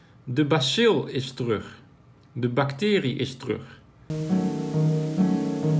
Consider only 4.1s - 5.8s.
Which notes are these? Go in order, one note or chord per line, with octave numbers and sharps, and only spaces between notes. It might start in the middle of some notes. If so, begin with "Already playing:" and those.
Already playing: D#3
F#3 A3 C#4
D#3
F#3 A3 C#4
D#3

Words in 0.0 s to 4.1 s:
de bacil is terug. De bacterie is terug.